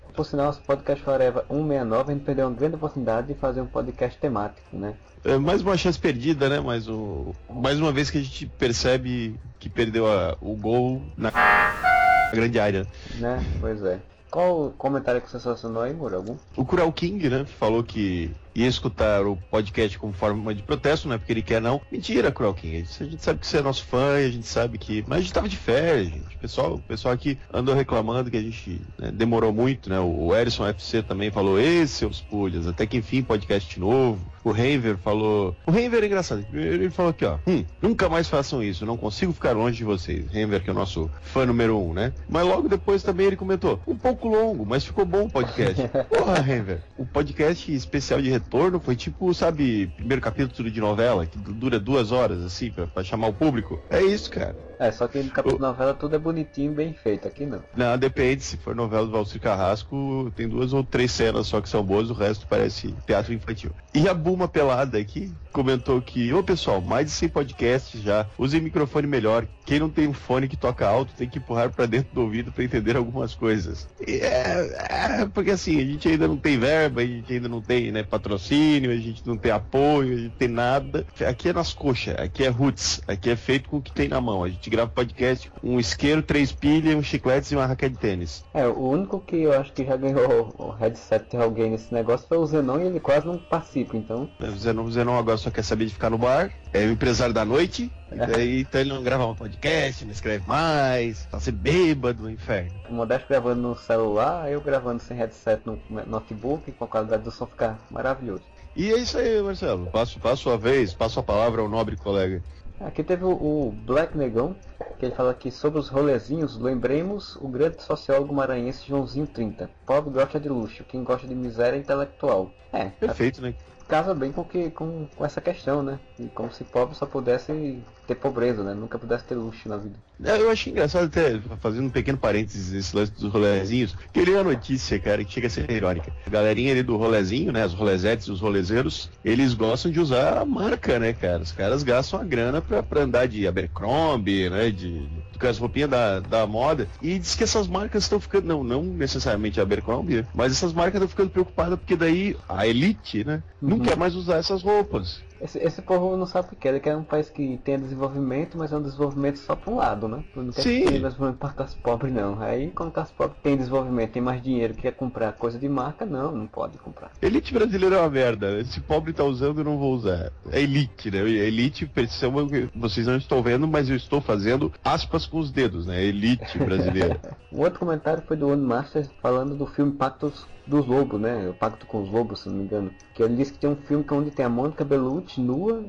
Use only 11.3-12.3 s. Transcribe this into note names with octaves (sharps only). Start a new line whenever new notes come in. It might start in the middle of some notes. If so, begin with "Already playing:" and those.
D3 F#3 G#3 A#3 B3
F5 F#5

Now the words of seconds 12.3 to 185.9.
grande área. Né? Pois é. Qual o comentário que você selecionou aí, Moura? Algum? O Kural King, né? Falou que ia escutar o podcast como forma de protesto, não é porque ele quer, não. Mentira, King. A gente sabe que você é nosso fã e a gente sabe que. Mas a gente tava de férias, gente. O pessoal, o pessoal aqui andou reclamando que a gente né, demorou muito, né? O Erison FC também falou, esse seus pulhas, até que enfim, podcast novo. O Renver falou. O Renver é engraçado. Ele falou aqui, ó. Hum, nunca mais façam isso, não consigo ficar longe de vocês. Renver, que é o nosso fã número um, né? Mas logo depois também ele comentou, um pouco longo, mas ficou bom o podcast. Porra, Renver. O podcast especial de retorno foi tipo, sabe, primeiro capítulo de novela, que du- dura duas horas, assim, pra, pra chamar o público. É isso, cara. É, só que no capítulo de novela tudo é bonitinho, bem feito. Aqui não. Não, depende. Se for novela do Valcir Carrasco, tem duas ou três cenas só que são boas, o resto parece teatro infantil. E a Buma Pelada aqui comentou que, ô pessoal, mais de 100 podcasts já, usem microfone melhor. Quem não tem um fone que toca alto tem que empurrar pra dentro do ouvido pra entender algumas coisas. É, é, porque assim, a gente ainda não tem verba, a gente ainda não tem né, patrocínio, a gente não tem apoio, a gente tem nada. Aqui é nas coxas, aqui é roots, aqui é feito com o que tem na mão. A gente grava podcast um isqueiro, três pilhas, um chiclete e uma raquete de tênis. É, o único que eu acho que já ganhou o headset de alguém nesse negócio foi o Zenon e ele quase não participa, então. O Zenon, o Zenon agora só quer saber de ficar no bar, é o empresário da noite, e daí então ele não grava um podcast, não escreve mais, tá ser bêbado, inferno. O Modesto gravando no celular, eu gravando sem headset no notebook, com a qualidade do som ficar maravilhoso. E é isso aí, Marcelo. Passo, passo a vez, passo a palavra ao nobre colega. Aqui teve o, Black Negão, que ele fala aqui sobre os rolezinhos, lembremos o grande sociólogo maranhense Joãozinho 30. Pobre gosta de luxo, quem gosta de miséria é intelectual. É, Perfeito, né? Casa bem com, que, com, com essa questão, né? E como se pobre só pudesse ter pobreza, né? Nunca pudesse ter luxo na vida. É, Eu achei engraçado até, fazendo um pequeno parênteses nesse lance dos rolezinhos, que ele é uma notícia, cara, que chega a ser irônica. A galerinha ali do rolezinho, né, os rolezetes e os rolezeiros, eles gostam de usar a marca, né, cara? Os caras gastam a grana pra, pra andar de Abercrombie, né, de, com as roupinhas da, da moda, e diz que essas marcas estão ficando, não, não necessariamente a Abercrombie, mas essas marcas estão ficando preocupadas porque daí a elite, né, não quer mais usar essas roupas. Esse, esse povo não sabe o que é, ele quer um país que tenha desenvolvimento, mas é um desenvolvimento só para um lado, né? Não quer Sim. que tenha desenvolvimento para classe pobre, não. Aí, quando classe pobre tem desenvolvimento, tem mais dinheiro, quer comprar coisa de marca, não, não pode comprar. Elite brasileira é uma merda. Esse pobre tá usando, eu não vou usar. É elite, né? Elite, que vocês não estão vendo, mas eu estou fazendo aspas com os dedos, né? Elite brasileira. O outro comentário foi do One Master falando do filme Pactos dos Lobos, né? O Pacto com os Lobos, se não me engano. Que ele disse que tem um filme que é onde tem a Mônica Bellucci nua,